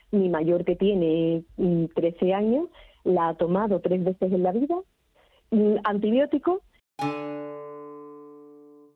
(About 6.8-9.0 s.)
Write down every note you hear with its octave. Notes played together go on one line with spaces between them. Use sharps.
D3 G#5